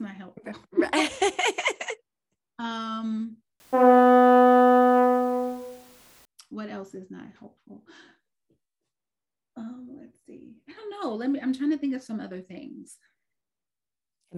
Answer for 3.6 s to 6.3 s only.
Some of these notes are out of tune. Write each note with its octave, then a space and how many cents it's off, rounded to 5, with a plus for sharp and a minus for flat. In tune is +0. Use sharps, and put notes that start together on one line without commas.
B3 +15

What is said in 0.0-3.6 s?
not helpful. Right. um,